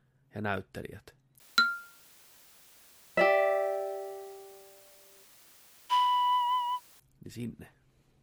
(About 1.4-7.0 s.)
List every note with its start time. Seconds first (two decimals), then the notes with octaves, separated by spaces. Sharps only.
1.58 F6
3.17 G4 D5 E5
5.90 B5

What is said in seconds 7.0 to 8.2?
Niin sinne.